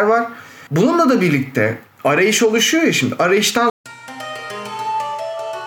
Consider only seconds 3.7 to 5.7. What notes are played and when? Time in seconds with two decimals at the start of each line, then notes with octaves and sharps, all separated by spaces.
3.86 A#4
4.08 C4
4.20 D#5
4.35 A#4
4.50 G#3
4.65 A4
4.79 A4
5.00 D5
5.19 E5
5.39 A4
5.53 F#4